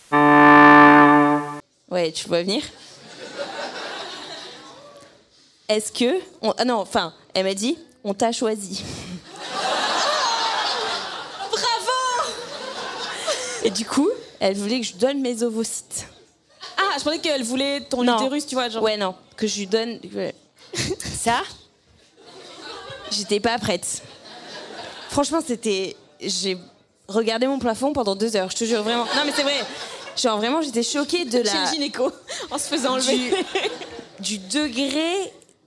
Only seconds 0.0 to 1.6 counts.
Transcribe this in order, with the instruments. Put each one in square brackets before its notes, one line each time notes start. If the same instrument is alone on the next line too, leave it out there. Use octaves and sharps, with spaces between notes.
[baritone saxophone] D3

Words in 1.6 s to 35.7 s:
Ouais, tu vois venir. Est-ce que. on- ah non, enfin, elle m'a dit on t'a choisi. Bravo Et du coup, elle voulait que je donne mes ovocytes. Ah, je pensais qu'elle voulait ton Non. utérus, tu vois, genre. Ouais, non, que je lui donne. Ça, j'étais pas prête. Franchement, c'était. J'ai regardé mon plafond pendant deux heures, je te jure, vraiment. Non, mais c'est vrai. Genre, vraiment, j'étais choquée de Chez la. le gynéco, en se faisant enlever. du, du degré